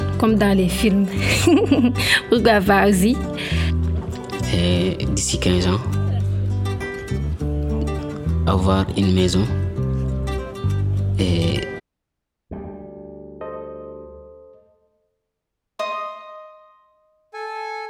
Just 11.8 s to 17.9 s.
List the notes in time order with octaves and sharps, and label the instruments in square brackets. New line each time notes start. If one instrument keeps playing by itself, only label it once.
[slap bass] D2 G3
[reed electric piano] A4 C5 D#5
[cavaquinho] D#5 C6 D#6
[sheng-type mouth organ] A4 G#5